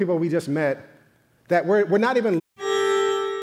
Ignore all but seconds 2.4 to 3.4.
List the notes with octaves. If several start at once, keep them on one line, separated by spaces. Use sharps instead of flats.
G4 A4 G#6 A#6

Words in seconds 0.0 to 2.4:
people we just met, that we're, we're not even